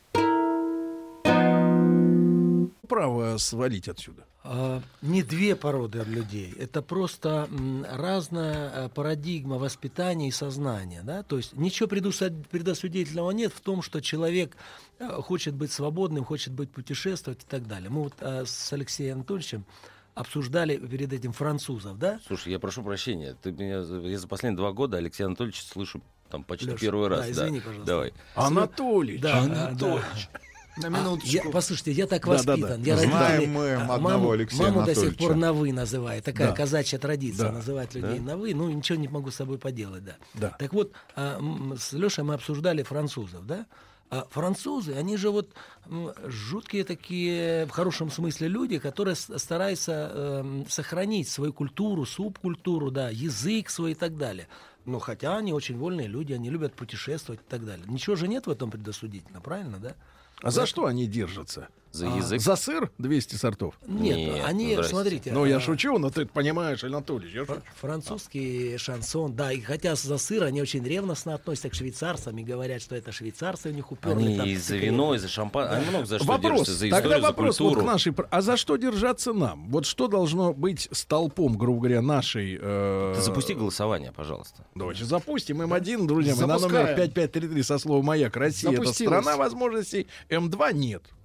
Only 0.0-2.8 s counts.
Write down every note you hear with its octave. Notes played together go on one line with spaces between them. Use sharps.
E4 A#4
F3 B3 D#4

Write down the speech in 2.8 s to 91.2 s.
право свалить отсюда. А, Не две породы людей, это просто м, разная э, парадигма воспитания и сознания. Да? То есть ничего предосудительного нет в том, что человек э, хочет быть свободным, хочет быть путешествовать и так далее. Мы вот э, с Алексеем Анатольевичем обсуждали перед этим французов, да? Слушай, я прошу прощения, ты меня, я за последние два года Алексея Анатольевича слышу там почти Лёша, первый раз. да, извини, пожалуйста. Давай. Анатолич, Да, Анатолич. На А, минуточку. я- послушайте, я так Да, да, воспитан. да. Я Знаем мы одного маму, Алексея маму до сих пор на вы называет. Такая Да. казачья традиция Да. называть людей на вы. Ну, ничего не могу с собой поделать, да. Да. Так вот, а, с Лешей мы обсуждали французов, да? А французы, они же вот жуткие такие, в хорошем смысле, люди, которые стараются эм, сохранить свою культуру, субкультуру, да, язык свой и так далее. Но хотя они очень вольные люди, они любят путешествовать и так далее. Ничего же нет в этом предосудительно, правильно, да? А за что они держатся? За А, язык. За сыр 200 сортов? Нет, Нет, они, здрасте. смотрите. Ну, я а, шучу, но ты понимаешь, Анатолий, я шучу. Французский шансон, да, и хотя за сыр они очень ревностно относятся к швейцарцам и говорят, что это швейцарцы у них уперли. Они там и за вино, и за шампан. Они много за что вопрос, держатся. За тогда историю, за вопрос вот культуру. к нашей... А за что держаться нам? Вот что должно быть столпом, грубо говоря, нашей... э, Ты запусти голосование, пожалуйста. Давайте запустим М1, друзья мои, на номер 5533 со словом «Маяк». Россия— это страна возможностей. М2 нет.